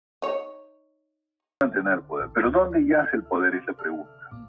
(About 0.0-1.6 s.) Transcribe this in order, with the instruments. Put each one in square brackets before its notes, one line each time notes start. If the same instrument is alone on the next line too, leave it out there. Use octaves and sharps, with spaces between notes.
[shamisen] D#4 C#5